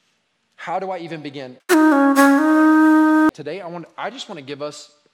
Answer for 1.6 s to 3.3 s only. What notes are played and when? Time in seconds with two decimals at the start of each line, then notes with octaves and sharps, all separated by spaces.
1.70 F#4
1.74 D#4
1.92 C#4
2.15 C#4
2.38 D#4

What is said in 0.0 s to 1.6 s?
How do I even begin?